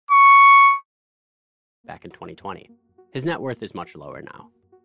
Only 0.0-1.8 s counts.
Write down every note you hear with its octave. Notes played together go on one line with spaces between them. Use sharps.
C#6